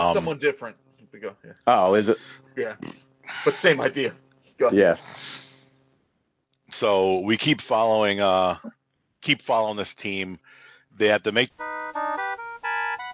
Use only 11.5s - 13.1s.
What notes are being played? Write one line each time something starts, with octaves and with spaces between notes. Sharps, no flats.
D#4 B4
D4 D#4
G4 B4
A#4
A#4 G#5 A5 B5
F#5 B5